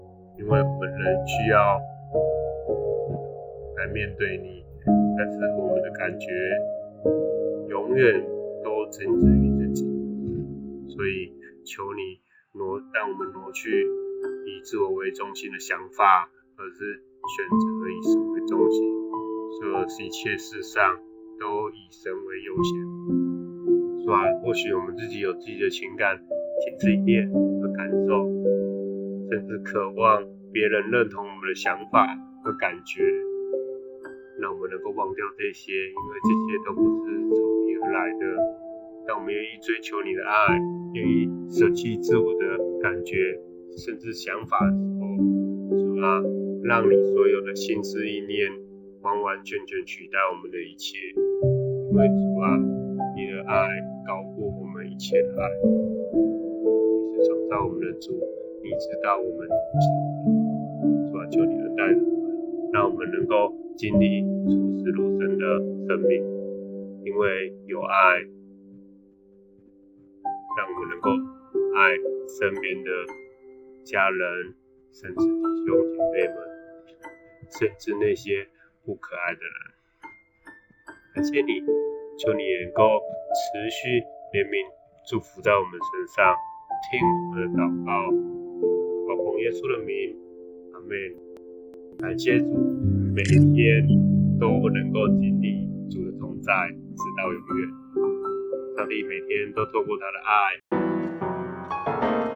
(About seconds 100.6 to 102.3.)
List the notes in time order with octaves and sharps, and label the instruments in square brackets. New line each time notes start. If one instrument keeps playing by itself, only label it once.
[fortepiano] G2 E3 F#3 B3
F2 C3 F#3
G#5 C#6
A#1 C#3 A4 F5 G#5
A3 A#3 C4 D#4 G#4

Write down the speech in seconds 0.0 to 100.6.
因为我们人需要来面对你，但是我们的感觉永远都仅止于自己，所以求你挪，让我们挪去以自我为中心的想法，而是选择以神为中心，说一切事上。都以神为优先，是吧？或许我们自己有自己的情感、情意念和感受，甚至渴望别人认同我们的想法和感觉，让我们能够忘掉这些，因为这些都不是从你而来的。当我们愿意追求你的爱，愿意舍弃自我的感觉甚至想法的时候，主啊，让你所有的心思意念完完全全取代我们的一切。因为主啊，你的爱高过我们一切的爱。你是创造我们的主，你知道我们想的。主啊，求你能带领我们，让我们能够经历出世入生的生命。因为有爱，让我们能够爱身边的家人，甚至弟兄姐妹们，甚至那些不可爱的人。感谢你，求你能够持续怜悯、祝福在我们身上，听我们的祷告，我奉耶稣的名，阿门。感谢主，每一天都能够经历主的同在，直到永远。上帝每天都透过他的爱